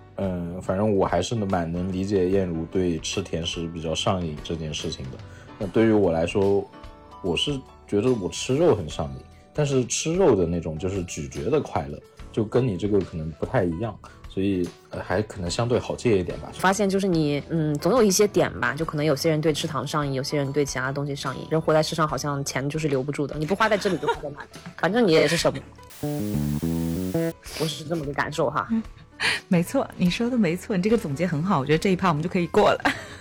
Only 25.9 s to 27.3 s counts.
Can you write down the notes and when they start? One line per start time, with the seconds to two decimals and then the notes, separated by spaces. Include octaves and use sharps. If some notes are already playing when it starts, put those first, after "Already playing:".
26.03 D3
26.19 G#2
26.34 D2
26.62 E2
26.95 F#2
27.14 E3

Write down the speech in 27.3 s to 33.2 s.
我是这么个感受哈。没错，你说的没错，你这个总结很好，我觉得这一趴我们就可以过了。